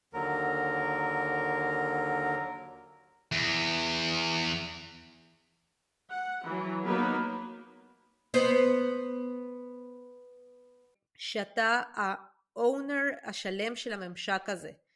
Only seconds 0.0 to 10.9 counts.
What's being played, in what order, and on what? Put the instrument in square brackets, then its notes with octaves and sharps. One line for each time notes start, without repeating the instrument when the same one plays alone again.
[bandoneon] D#2 D3 F#3 A#4
[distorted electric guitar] E2
[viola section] F#5
E3 F#3
F#3 A#3 B3 D#4 A#4 B4
[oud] B3 C5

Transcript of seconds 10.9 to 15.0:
שאתה ה-owner השלם של הממשק הזה.